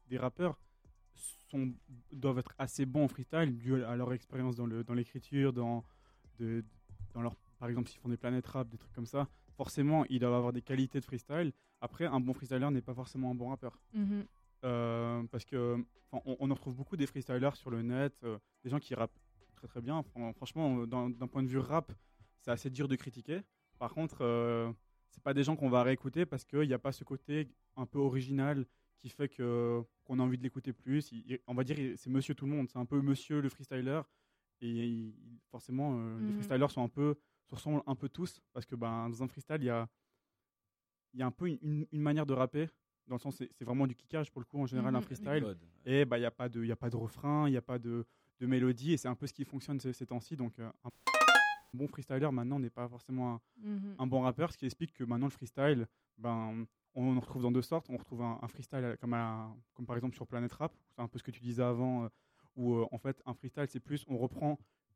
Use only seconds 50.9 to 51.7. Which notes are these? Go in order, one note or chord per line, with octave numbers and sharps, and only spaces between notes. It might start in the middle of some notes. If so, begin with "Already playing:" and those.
C6
D#5
D#6
F5
G#5